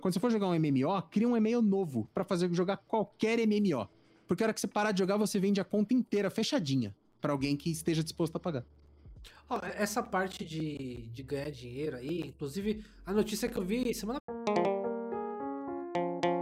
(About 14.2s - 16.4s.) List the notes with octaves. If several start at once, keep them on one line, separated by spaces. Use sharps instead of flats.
A#3
G#3
F3 A#3
G3
A#3
G#4
C#4
F4
F3 C#4
F3 C#4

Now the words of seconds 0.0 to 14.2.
Quando você for jogar um MMO, cria um e-mail novo para fazer jogar qualquer MMO. Porque a hora que você parar de jogar, você vende a conta inteira fechadinha para alguém que esteja disposto a pagar. Oh, essa parte de, de ganhar dinheiro aí, inclusive a notícia que eu vi semana